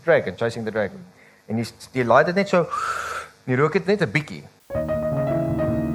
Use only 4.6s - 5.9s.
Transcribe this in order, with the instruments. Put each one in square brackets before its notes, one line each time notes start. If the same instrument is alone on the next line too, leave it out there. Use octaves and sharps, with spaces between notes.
[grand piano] C#5
D#2 D#5
D#5
D#2
D#5
C#3
D#5
E5
E3 D#5
D#2
D#5
D#2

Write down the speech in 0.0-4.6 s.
dragon, chasing the dragon. En jy jy laat dit net so jy rook dit net 'n bietjie,